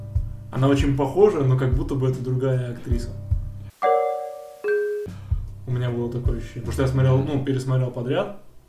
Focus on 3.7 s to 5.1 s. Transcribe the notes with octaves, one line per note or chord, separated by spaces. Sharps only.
A#4 C#5 D5 F#5 D6
G#4 G6